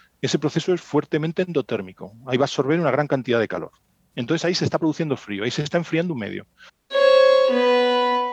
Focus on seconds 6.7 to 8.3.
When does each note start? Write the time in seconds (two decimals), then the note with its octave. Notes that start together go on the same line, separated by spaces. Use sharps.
6.92 C5 C#5
7.51 B3 B4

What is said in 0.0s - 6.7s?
ese proceso es fuertemente endotérmico. Ahí va a absorber una gran cantidad de calor. Entonces ahí se está produciendo frío, ahí se está enfriando un medio.